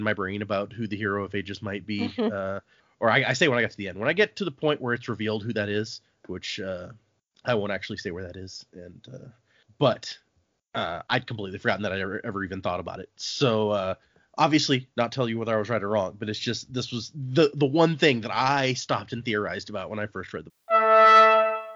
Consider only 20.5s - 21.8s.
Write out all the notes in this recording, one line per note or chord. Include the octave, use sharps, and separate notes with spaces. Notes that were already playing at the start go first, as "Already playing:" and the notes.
A3 E5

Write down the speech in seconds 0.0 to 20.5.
my brain about who the Hero of Ages might be. uh, or I, I say when I got to the end, when I get to the point where it's revealed who that is, which uh, I won't actually say where that is. And uh, but uh, I'd completely forgotten that I ever, ever even thought about it. So uh, obviously, not tell you whether I was right or wrong, but it's just this was the the one thing that I stopped and theorized about when I first read the